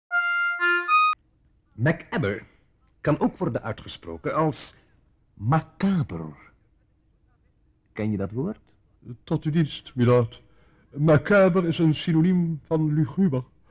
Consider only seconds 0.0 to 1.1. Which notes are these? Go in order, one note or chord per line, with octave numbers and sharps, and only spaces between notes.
F5
F4
D#6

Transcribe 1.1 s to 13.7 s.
Macabre kan ook worden uitgesproken als macaber. Ken je dat woord? Tot uw dienst, milord. Macabre is een synoniem van luguber.